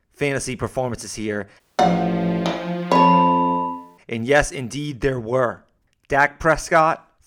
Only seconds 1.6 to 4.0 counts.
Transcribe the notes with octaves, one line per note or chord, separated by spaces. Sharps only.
A1 F3 F4 F#5
E3
F2 C#5 A5 B5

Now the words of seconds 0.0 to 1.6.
fantasy performances here.